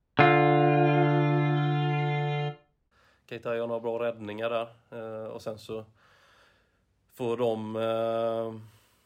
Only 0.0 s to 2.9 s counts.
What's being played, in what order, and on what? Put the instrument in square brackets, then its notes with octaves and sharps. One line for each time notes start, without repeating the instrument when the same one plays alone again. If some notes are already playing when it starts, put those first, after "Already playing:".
[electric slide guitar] D3 F4